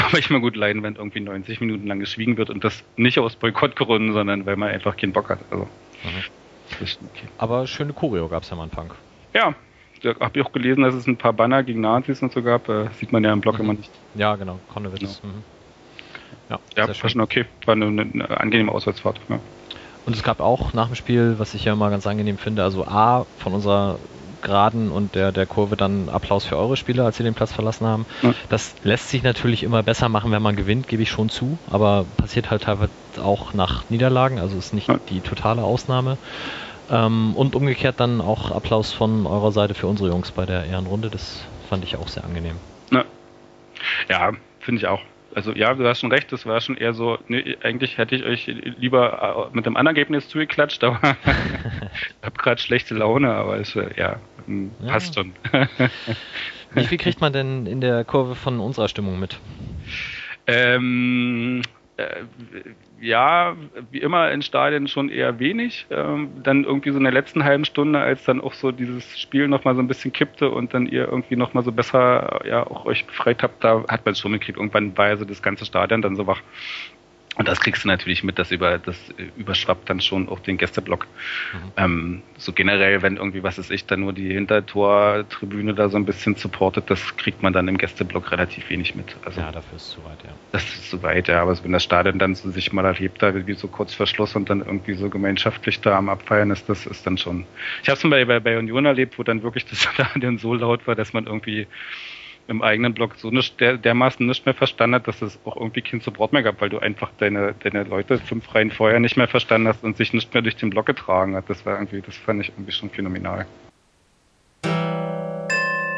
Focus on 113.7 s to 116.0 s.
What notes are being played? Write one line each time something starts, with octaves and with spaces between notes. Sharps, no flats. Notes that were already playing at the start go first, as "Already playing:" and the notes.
E3 F#3 G3
C5 A6 E7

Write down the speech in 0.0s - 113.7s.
auch manchmal gut leiden, wenn irgendwie 90 Minuten lang geschwiegen wird und das nicht aus Boykottgründen, sondern weil man einfach keinen Bock hat. Also, mhm. okay. Aber schöne Choreo gab es ja mal in Punk. Ja, da habe ich auch gelesen, dass es ein paar Banner gegen Nazis und so gab. Äh, sieht man ja im Blog mhm. immer nicht. Ja, genau, Konnewitz. Genau. Mhm. Ja, ja war schon okay. War eine, eine angenehme Auswärtsfahrt. Ja. Und es gab auch nach dem Spiel, was ich ja immer ganz angenehm finde, also A, von unserer Geraden und der, der Kurve dann Applaus für eure Spieler, als sie den Platz verlassen haben. Ja. Das lässt sich natürlich immer besser machen, wenn man gewinnt, gebe ich schon zu, aber passiert halt teilweise auch nach Niederlagen, also ist nicht ja. die totale Ausnahme. Ähm, und umgekehrt dann auch Applaus von eurer Seite für unsere Jungs bei der Ehrenrunde, das fand ich auch sehr angenehm. Ja, ja finde ich auch also ja, du hast schon recht, das war schon eher so, ne, eigentlich hätte ich euch lieber äh, mit dem anderen Ergebnis zugeklatscht, aber ich habe gerade schlechte Laune, aber es, äh, ja, hm, passt ja. schon. Wie viel kriegt man denn in der Kurve von unserer Stimmung mit? Ähm, äh, ja, wie immer in Stadien schon eher wenig. Ähm, dann irgendwie so in der letzten halben Stunde, als dann auch so dieses Spiel nochmal so ein bisschen kippte und dann ihr irgendwie nochmal so besser ja auch euch befreit habt, da hat man es schon gekriegt. Irgendwann war ja so das ganze Stadion dann so wach. Und das kriegst du natürlich mit, dass über das überschwappt dann schon auch den Gästeblock. Mhm. Ähm, so generell, wenn irgendwie, was ist ich, dann nur die Hintertortribüne da so ein bisschen supportet, das kriegt man dann im Gästeblock relativ wenig mit. Also, ja, dafür ist es zu weit, ja. Das ist zu weit, ja. Aber wenn das Stadion dann so sich mal erlebt, da wie so kurz vor Schluss und dann irgendwie so gemeinschaftlich da am Abfeiern ist, das ist dann schon. Ich habe es mal bei, bei Union erlebt, wo dann wirklich das Stadion so laut war, dass man irgendwie im eigenen Blog so nicht, der, dermaßen nicht mehr verstanden hat, dass es auch irgendwie kein Support mehr gab, weil du einfach deine, deine Leute fünf Reihen vorher nicht mehr verstanden hast und sich nicht mehr durch den Blog getragen hat. Das war irgendwie, das fand ich irgendwie schon phänomenal.